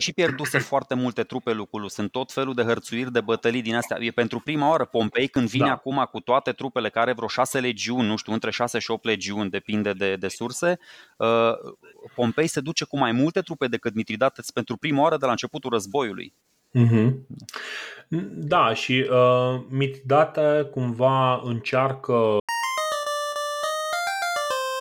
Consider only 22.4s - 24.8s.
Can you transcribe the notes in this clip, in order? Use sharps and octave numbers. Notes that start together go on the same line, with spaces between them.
A#5
C6
D#5
D5
D5
D5
D#5
F5
G5
F5
D5
C5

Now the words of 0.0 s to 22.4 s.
și pierduse foarte multe trupe Luculus. Sunt tot felul de hărțuiri, de bătălii din astea. E pentru prima oară Pompei când vine da. acum cu toate trupele care are vreo șase legiuni, nu știu, între șase și opt legiuni, depinde de, de surse. Uh, Pompei se duce cu mai multe trupe decât Mitridates pentru prima oară de la începutul războiului. Mm-hmm. Da, și uh, Mitdate cumva încearcă,